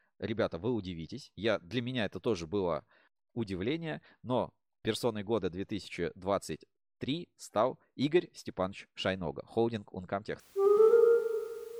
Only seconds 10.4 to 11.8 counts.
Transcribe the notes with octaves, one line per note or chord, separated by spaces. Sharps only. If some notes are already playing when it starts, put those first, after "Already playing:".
G4
G#4
A4
A#4